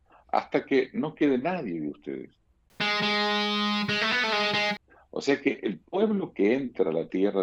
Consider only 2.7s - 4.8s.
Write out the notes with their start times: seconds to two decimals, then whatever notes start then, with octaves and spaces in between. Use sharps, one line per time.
2.81 G#3
3.03 G#3
3.89 G#3
4.02 A3
4.11 B3
4.23 A3
4.32 G#3
4.54 G#3